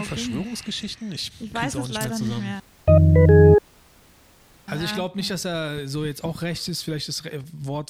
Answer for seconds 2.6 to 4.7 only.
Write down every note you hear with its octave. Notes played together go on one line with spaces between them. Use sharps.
F2 D#3 D#5
B4
G#4